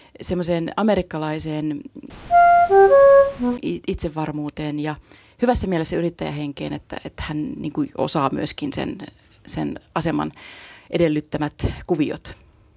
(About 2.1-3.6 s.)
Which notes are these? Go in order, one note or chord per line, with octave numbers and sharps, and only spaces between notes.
F5
G4
C#5
B3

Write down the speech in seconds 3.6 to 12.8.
itsevarmuuteen ja hyvässä mielessä yrittäjähenkeen, että, että hän niin kuin osaa myöskin sen, sen aseman edellyttämät kuviot.